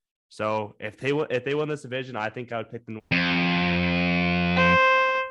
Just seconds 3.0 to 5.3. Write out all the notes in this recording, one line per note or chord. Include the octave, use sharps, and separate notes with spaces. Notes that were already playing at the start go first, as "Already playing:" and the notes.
F2
C5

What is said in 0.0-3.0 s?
So if they if they win this division, I think I would pick them to